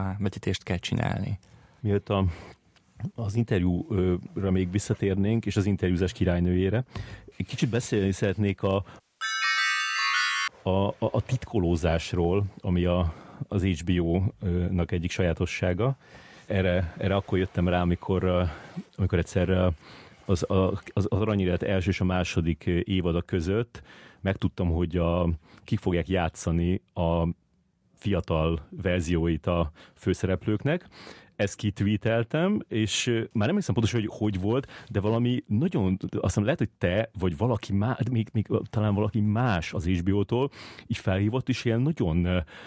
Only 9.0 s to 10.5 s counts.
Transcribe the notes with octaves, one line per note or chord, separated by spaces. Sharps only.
E6 G6 A6 C#7
D6 E6 A#6 C#7 D#7
D#6 G6 B6
F7
C#6 A6 C7 F7
F6 F#6 A6 B6 C#7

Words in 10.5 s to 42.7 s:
a, a titkolózásról, ami a, az HBO-nak egyik sajátossága. Erre, erre akkor jöttem rá, amikor, amikor egyszer az, az, az aranyélet első és a második évada között megtudtam, hogy a, kik fogják játszani a fiatal verzióit a főszereplőknek, ezt kitweeteltem, és már nem hiszem pontosan, hogy hogy volt, de valami nagyon, azt hiszem lehet, hogy te, vagy valaki más, még, még talán valaki más az HBO-tól, így felhívott, és ilyen nagyon